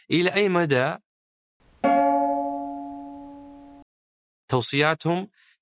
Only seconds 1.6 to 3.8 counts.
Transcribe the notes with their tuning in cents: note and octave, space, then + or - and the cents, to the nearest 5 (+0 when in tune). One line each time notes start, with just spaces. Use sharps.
C#4 +40 C#5 +0 F5 +0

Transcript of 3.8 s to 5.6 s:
توصياتهم